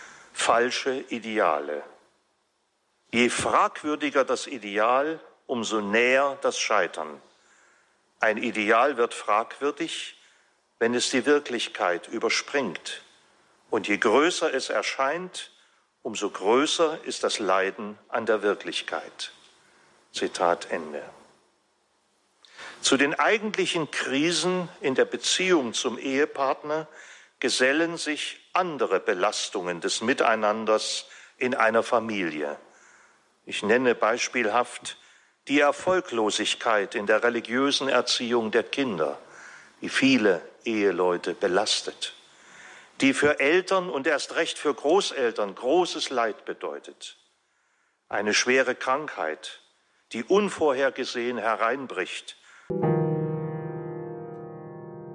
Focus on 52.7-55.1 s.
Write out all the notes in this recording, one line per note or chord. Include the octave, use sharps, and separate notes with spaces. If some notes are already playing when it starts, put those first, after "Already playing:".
Already playing: E3 F#3 G3
D#3 F3